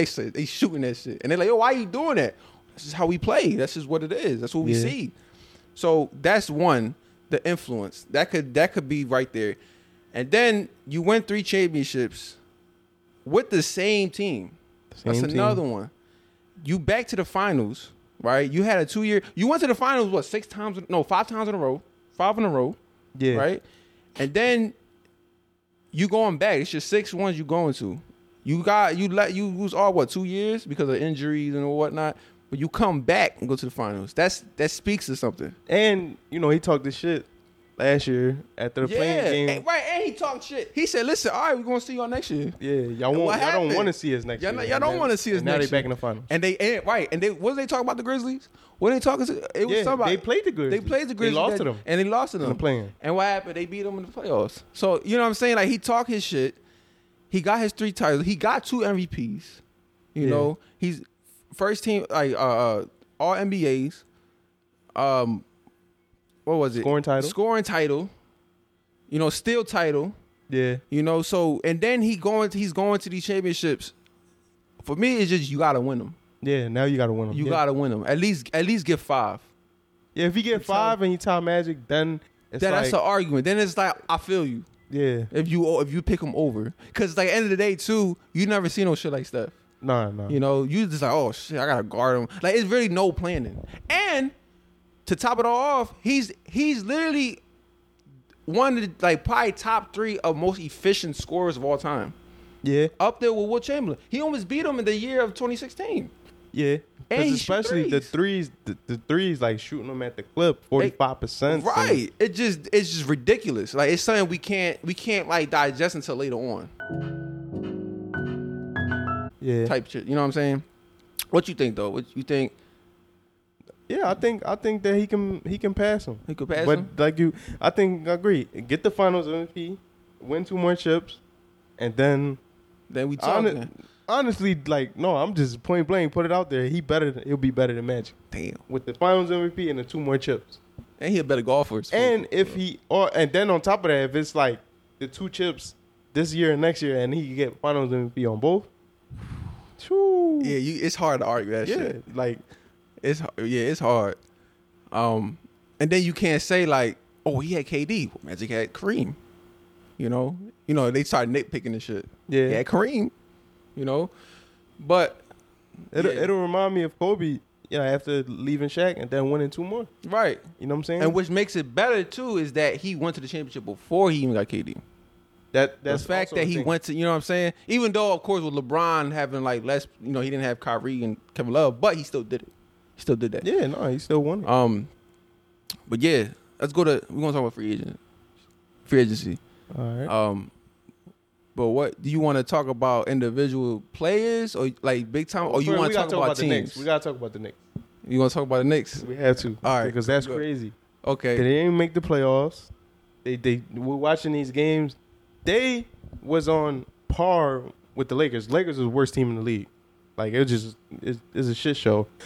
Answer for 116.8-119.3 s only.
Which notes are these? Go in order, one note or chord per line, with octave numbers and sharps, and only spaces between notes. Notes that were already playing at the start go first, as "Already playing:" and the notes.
Already playing: F#6
C#2 C#3 E3
G#1 G#2 F#3
E2 C#3 F#3 F#6
F#1 E2 B2 G#6
F#6
E6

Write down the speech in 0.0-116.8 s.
They said they shooting that shit. And they're like, yo, why you doing that? This is how we play. That's just what it is. That's what we Yeah. see. So that's one, the influence. That could that could be right there. And then you win three championships with the same team. That's Same team. another one. You back to the finals, right? You had a two year. You went to the finals what six times? No, five times in a row. Five in a row, Yeah. right? And then you going back. It's your six ones you going to. You got you let you lose all what two years because of injuries and whatnot. But you come back and go to the finals. That's that speaks to something. And you know he talked this shit last year after the play-in game. and- right. And he talked shit. He said, "Listen, all right, we're gonna see y'all next year." Yeah, y'all And want what y'all don't want to see us next Y'all year. y'all don't wanna see us and Now next they back in the finals. And they and, right, and they what did they talk about the Grizzlies? What they talking to? It was Yeah, somebody. they played the Grizzlies. They played the Grizzlies. They lost that- to them. and they lost to them the play-in. And what happened? They beat them in the playoffs. So you know what I'm saying? Like he talked his shit. He got his three titles. He got two MVPs. You Yeah. know, he's first team like uh, uh all NBAs. Um, what was it? Scoring title. Scoring title. You know, steal title. Yeah, You know, so and then he going he's going to these championships. For me, it's just you gotta win them. yeah. Now you got to win them. You yeah. gotta win them. At least at least get five. Yeah, if you get five and you tie Magic, then it's Then like that's the argument. Then it's like I feel you. yeah. If you if you pick him over, because like end of the day too, you never see no shit like Steph. Nah, nah. You know, you just like oh shit, I gotta guard him. Like it's really no planning. And to top it all off, he's he's literally one of the like probably top three of most efficient scorers of all time. yeah, Up there with Wilt Chamberlain. He almost beat him in the year of 2016. yeah. And Because he shoot especially the threes. threes, the, the threes like shooting them at the clip, forty five percent. Right. It just it's just ridiculous. Like it's something we can't we can't like digest until later on.